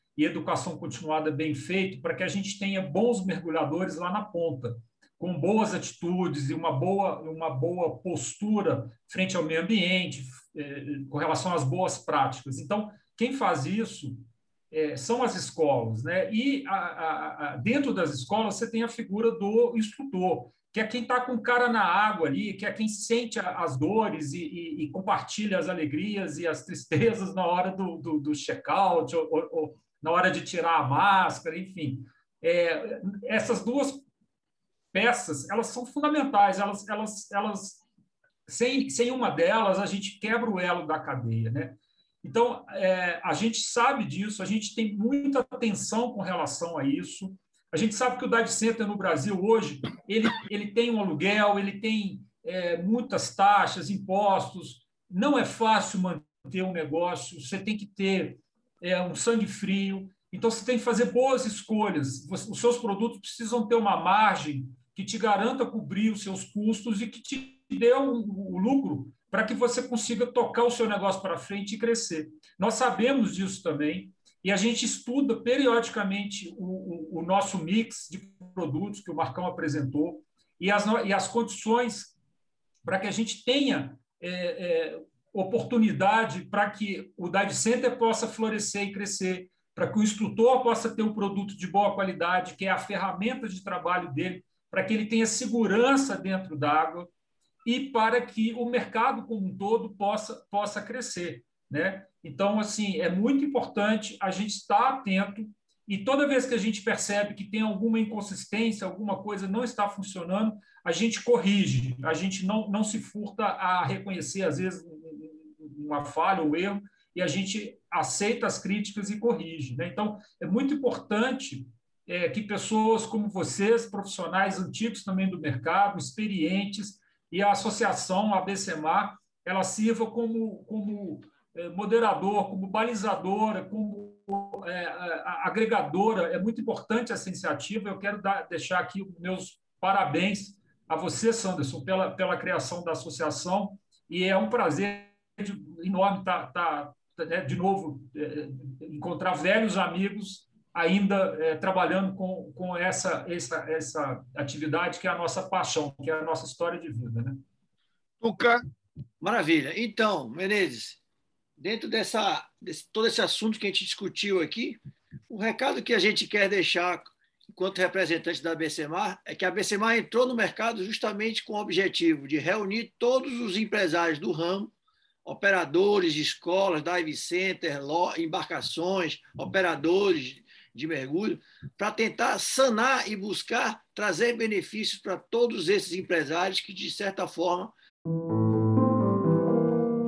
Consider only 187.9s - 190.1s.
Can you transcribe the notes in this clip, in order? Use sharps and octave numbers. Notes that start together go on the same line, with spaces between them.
E3
A2
A2
C4
G3
E3
A#3
A#3